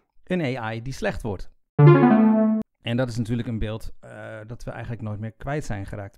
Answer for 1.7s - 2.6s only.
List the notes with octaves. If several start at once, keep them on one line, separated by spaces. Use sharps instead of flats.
D3
F4
C#4
B3
A3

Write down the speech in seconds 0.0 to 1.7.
een AI die slecht wordt.